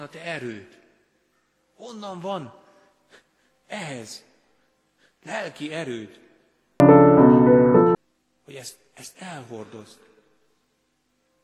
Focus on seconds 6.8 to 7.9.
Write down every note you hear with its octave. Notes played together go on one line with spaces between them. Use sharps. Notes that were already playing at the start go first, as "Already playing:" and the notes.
Already playing: C#2 C#3 F3 D4 F4
A4
C#2 B2
B4
F3 A4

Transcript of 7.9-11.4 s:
hogy ezt, ezt elhordozd.